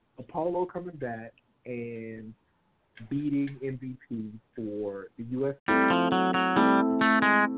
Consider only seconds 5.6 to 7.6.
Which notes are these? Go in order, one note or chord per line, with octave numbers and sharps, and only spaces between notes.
G3 A3 C4 E4 A4
F3
F#3
F#3
G3 A3 C4 E4 A4
A3
G#3